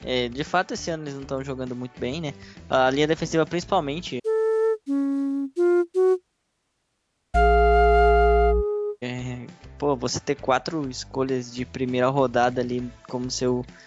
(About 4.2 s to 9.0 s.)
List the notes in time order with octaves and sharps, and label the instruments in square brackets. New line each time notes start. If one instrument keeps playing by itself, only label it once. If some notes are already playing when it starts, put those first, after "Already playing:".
[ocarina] A4
C#4
F4
F#4
[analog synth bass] A#1 [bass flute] G#4 [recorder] F5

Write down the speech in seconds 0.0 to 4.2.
É, de fato, esse ano eles não estão jogando muito bem, né? A linha defensiva principalmente.